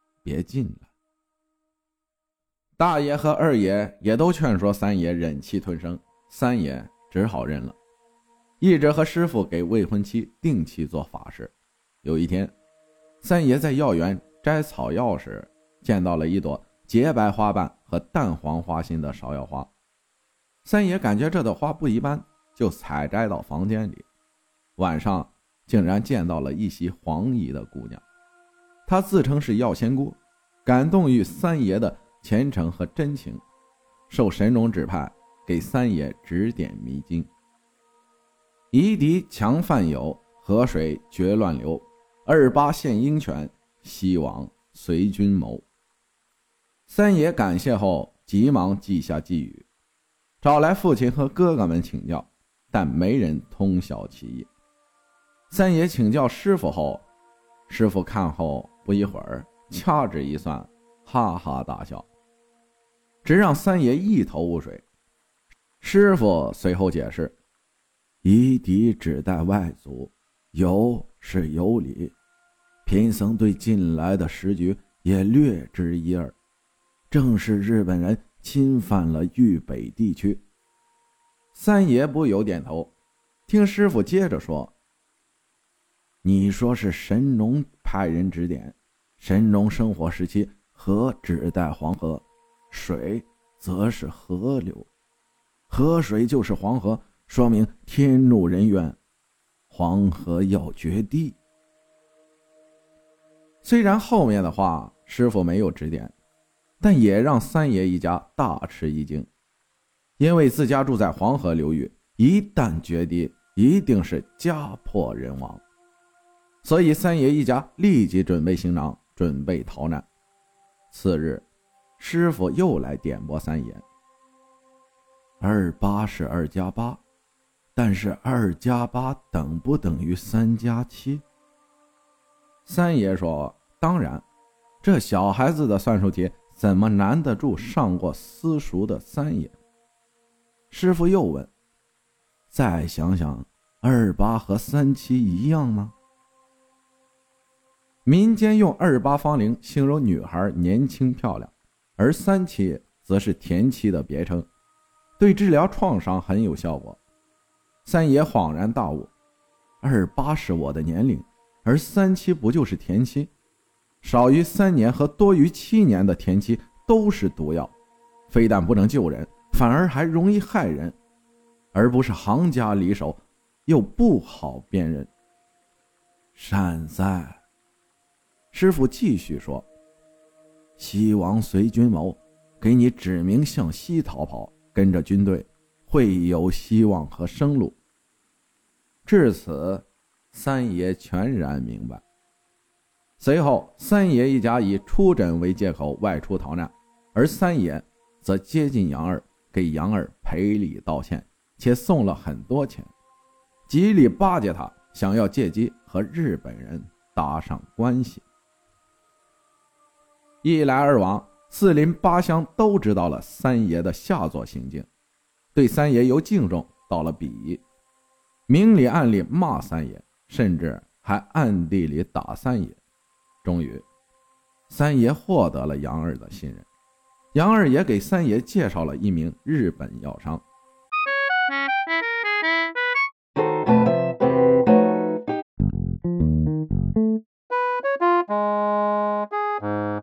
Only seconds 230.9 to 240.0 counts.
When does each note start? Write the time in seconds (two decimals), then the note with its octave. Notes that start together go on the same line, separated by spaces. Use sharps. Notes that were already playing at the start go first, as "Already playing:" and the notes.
230.93 D#6
231.06 C#5
231.29 F#5
231.50 C#4
231.68 G5
231.88 E4
232.02 A#4
232.24 G#4
232.43 E4
232.76 B4
232.95 C#6
233.36 D#3 D#4 F#4 A4 C5
233.66 F2 B2 A3 B3 B4 A5
233.86 C3 F3 E5
234.20 E2 C3 C4 F#4 G4 B4
234.66 F3 A3 D#4 F#4 B4 C#5
235.28 D#4 G4
235.60 G1
235.73 F1
236.04 F3
236.20 D#2
236.46 D#3
236.71 F#1
236.96 A3
237.51 B4
237.84 C#5
238.01 F4
238.29 G#3
239.32 G#4
239.61 G#2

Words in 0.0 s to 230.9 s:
别进了。大爷和二爷也都劝说三爷忍气吞声，三爷只好认了，一直和师傅给未婚妻定期做法事。有一天，三爷在药园摘草药时，见到了一朵洁白花瓣和淡黄花心的芍药花。三爷感觉这朵花不一般，就采摘到房间里。晚上竟然见到了一袭黄衣的姑娘，她自称是药仙姑，感动于三爷的。虔诚和真情，受神农指派，给三爷指点迷津。夷狄强犯友，河水绝乱流。二八献鹰犬，西王随军谋。三爷感谢后，急忙记下寄语，找来父亲和哥哥们请教，但没人通晓其意。三爷请教师傅后，师傅看后不一会儿，掐指一算，哈哈大笑，只让三爷一头雾水。师傅随后解释：“夷狄只待外族，有是有理。贫僧对近来的时局也略知一二。”正是日本人侵犯了豫北地区。三爷不由点头，听师傅接着说：“你说是神农派人指点，神农生活时期何只带黄河，水则是河流，河水就是黄河，说明天怒人怨，黄河要决堤。”虽然后面的话师傅没有指点。但也让三爷一家大吃一惊，因为自家住在黄河流域，一旦决堤，一定是家破人亡。所以三爷一家立即准备行囊，准备逃难。次日，师傅又来点拨三爷：“二八是二加八，但是二加八等不等于三加七？”三爷说：“当然，这小孩子的算术题。”怎么难得住上过私塾的三爷？师傅又问：“再想想，二八和三七一样吗？”民间用“二八芳龄”形容女孩年轻漂亮，而“三七”则是田七的别称，对治疗创伤很有效果。三爷恍然大悟：“二八是我的年龄，而三七不就是田七？”少于三年和多于七年的田七都是毒药，非但不能救人，反而还容易害人，而不是行家里手，又不好辨认。善哉，师傅继续说：“西王随军谋，给你指明向西逃跑，跟着军队会有希望和生路。”至此，三爷全然明白。随后，三爷一家以出诊为借口外出逃难，而三爷则接近杨二，给杨二赔礼道歉，且送了很多钱，极力巴结他，想要借机和日本人搭上关系。一来二往，四邻八乡都知道了三爷的下作行径，对三爷由敬重到了鄙夷，明里暗里骂三爷，甚至还暗地里打三爷。终于，三爷获得了杨二的信任。杨二也给三爷介绍了一名日本药商，